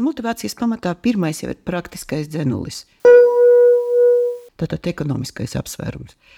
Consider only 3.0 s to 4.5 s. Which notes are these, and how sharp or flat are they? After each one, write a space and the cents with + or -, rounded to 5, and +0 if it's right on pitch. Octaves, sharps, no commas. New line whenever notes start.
B4 -30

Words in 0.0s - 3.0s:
Un motivācijas pamatā pirmais jau ir praktiskais dzenulis.